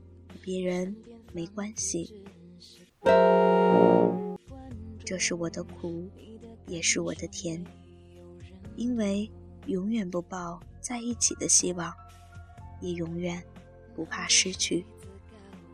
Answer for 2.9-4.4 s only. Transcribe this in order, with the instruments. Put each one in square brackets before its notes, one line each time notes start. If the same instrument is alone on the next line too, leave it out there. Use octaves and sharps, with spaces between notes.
[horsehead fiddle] F#3 G#4 [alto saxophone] A#4 [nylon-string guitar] C5 E5
[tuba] A#1